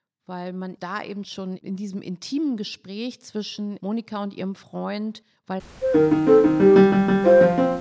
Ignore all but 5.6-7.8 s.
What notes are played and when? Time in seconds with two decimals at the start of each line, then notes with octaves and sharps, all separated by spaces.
5.82 C5
5.94 D#3 A#4
6.11 D#3
6.27 C4 A4
6.44 D#3
6.60 G3 G4
6.76 G3
6.92 G3
7.08 G3
7.25 F4 C5
7.41 F3
7.58 C4